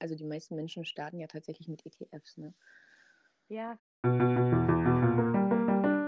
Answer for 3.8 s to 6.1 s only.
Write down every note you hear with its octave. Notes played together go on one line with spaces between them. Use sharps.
B2
B2
B2
E2
E2
B2
A#2
A#3
G3
A#3
G3
D4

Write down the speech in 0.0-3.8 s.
also die meisten Menschen starten ja tatsächlich mit ETFs, ne? Ja,